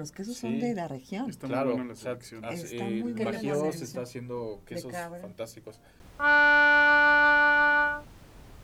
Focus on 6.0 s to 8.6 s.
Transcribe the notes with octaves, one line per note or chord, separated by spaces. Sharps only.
D4